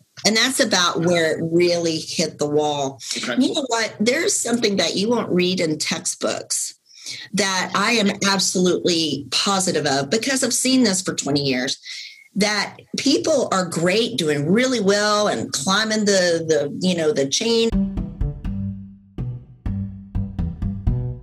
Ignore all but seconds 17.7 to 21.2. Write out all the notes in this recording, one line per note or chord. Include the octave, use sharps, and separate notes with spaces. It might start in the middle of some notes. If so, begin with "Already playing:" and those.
G3
E3
D3
G2
B2
G2
G2
E2
G2
B2